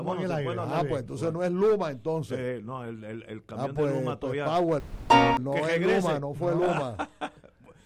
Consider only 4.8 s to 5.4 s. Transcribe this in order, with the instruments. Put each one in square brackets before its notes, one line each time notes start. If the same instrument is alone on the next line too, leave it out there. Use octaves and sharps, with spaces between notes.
[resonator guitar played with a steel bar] B2 A#3 C#4 A#5